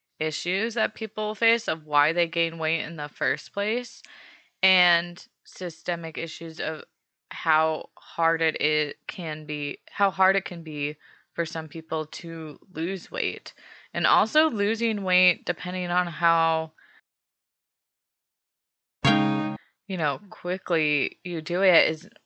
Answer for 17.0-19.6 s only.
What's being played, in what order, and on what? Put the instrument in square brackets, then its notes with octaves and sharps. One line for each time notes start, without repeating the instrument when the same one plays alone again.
[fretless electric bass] C#3 G#3 [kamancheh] D#4 [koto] C#5 F5 G5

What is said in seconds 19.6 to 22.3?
you know mm-hmm. quickly you do it is